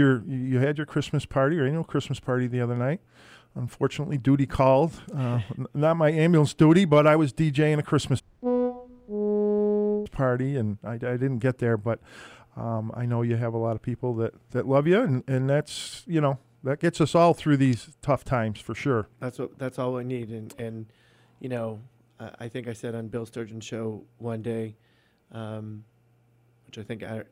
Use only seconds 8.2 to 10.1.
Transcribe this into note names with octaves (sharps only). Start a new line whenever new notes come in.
B3
G#3